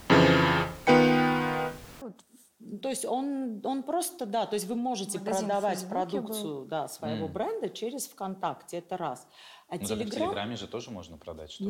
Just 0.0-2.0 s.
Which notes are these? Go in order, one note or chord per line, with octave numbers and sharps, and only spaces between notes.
F2 C#3 E3 F3
D#3 B3 F4 B4 G5 C#7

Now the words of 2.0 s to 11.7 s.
Вот. То есть он, он просто, да, то есть вы можете Магазин продавать продукцию да, своего mm. бренда через ВКонтакте, это раз. А ну, Телеграм... в Телеграме же тоже можно продать что-то.